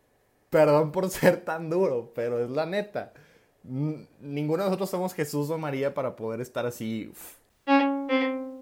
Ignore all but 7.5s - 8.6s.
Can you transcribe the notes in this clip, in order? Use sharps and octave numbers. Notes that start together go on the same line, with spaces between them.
C#4
C4